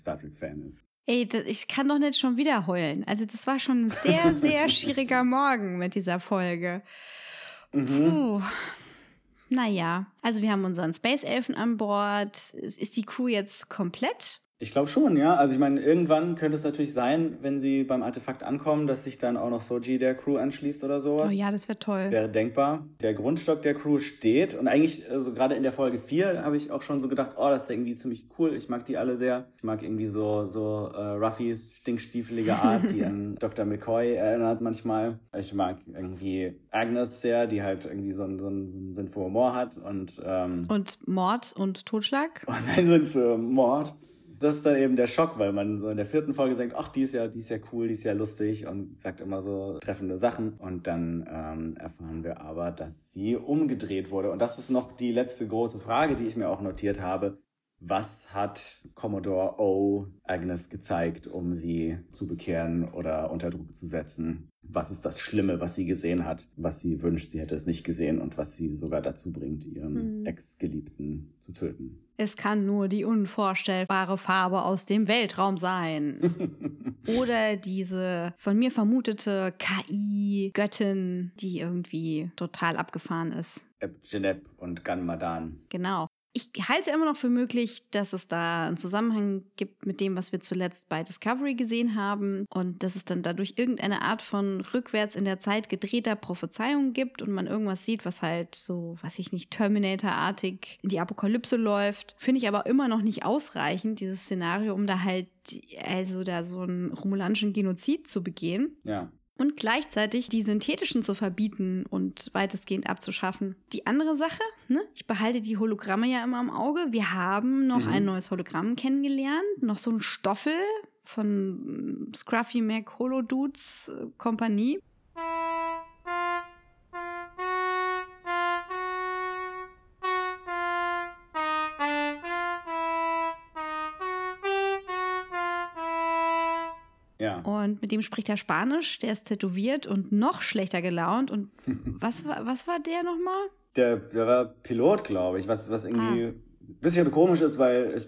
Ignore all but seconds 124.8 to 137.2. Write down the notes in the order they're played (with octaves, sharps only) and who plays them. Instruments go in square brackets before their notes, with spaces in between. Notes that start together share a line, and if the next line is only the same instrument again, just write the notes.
[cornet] E4
F4
F4
F#4
F4
F#4
F#4
F4
D#4
D4
F4
E4
D#4
F#4
G4
F#4
F4
E4